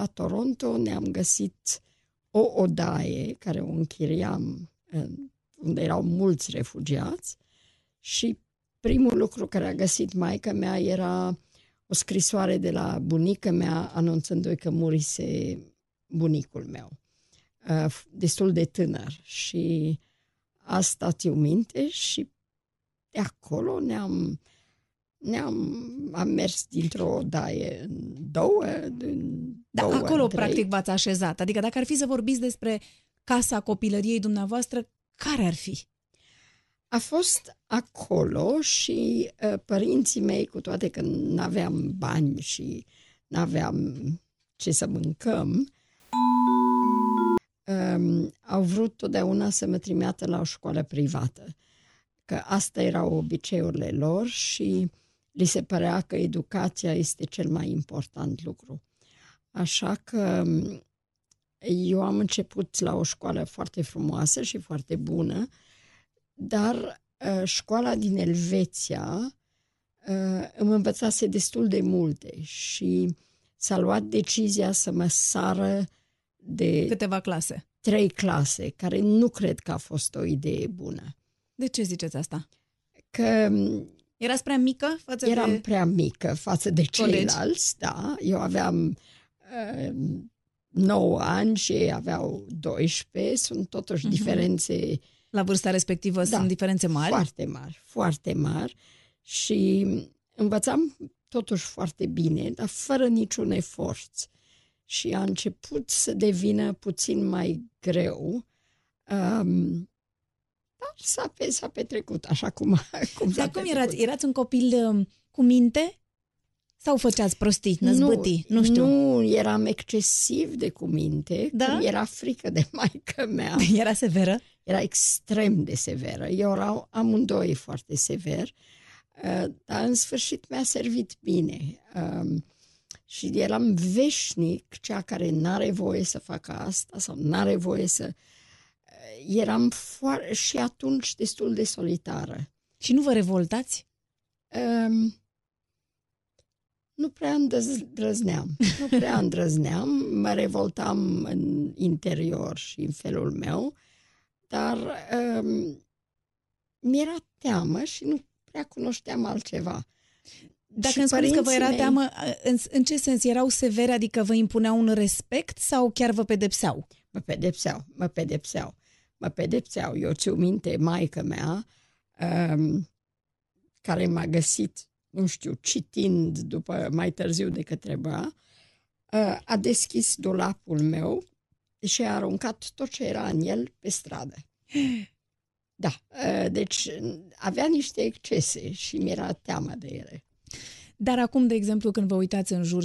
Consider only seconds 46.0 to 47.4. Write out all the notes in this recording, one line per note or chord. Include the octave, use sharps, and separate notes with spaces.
B3 A5 B5
F#4
A3
F4